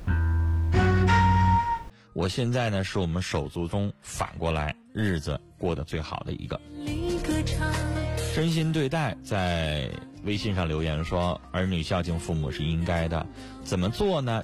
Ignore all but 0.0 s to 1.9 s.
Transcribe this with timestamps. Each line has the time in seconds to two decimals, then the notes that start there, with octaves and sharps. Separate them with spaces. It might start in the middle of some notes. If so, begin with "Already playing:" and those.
0.07 E2
0.74 A1 F#2 G#3 F#4
1.07 A#5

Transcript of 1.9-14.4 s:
我现在呢是我们手足中反过来日子过得最好的一个。真心对待，在微信上留言说：“儿女孝敬父母是应该的，怎么做呢？